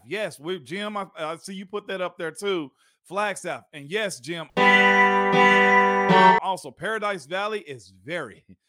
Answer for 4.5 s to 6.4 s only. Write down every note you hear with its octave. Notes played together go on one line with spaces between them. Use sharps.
G3 B3
G3 B3
F#3 A3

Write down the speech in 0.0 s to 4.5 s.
Yes, with Jim. I, I see you put that up there too. Flagstaff, and yes, Jim.